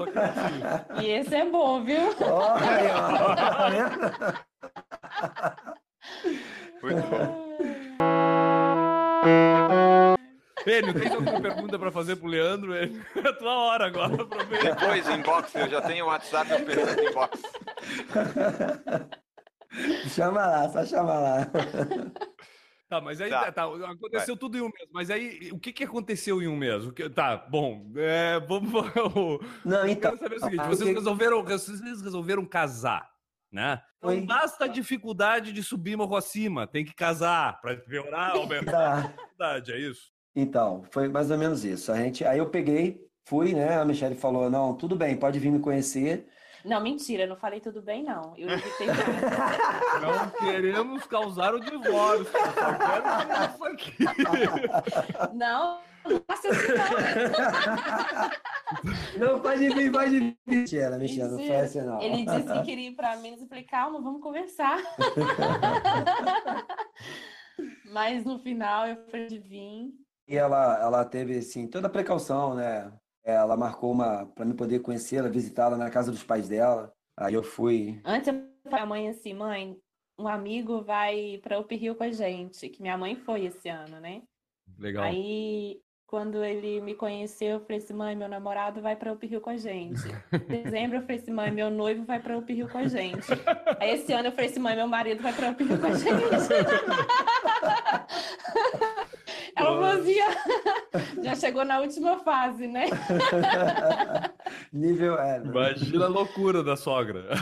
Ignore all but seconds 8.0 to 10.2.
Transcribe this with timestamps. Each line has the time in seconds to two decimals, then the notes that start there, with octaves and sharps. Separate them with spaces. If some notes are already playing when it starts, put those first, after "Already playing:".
Already playing: E3 C#4
8.75 E4
9.23 E3
9.69 F#3 F#4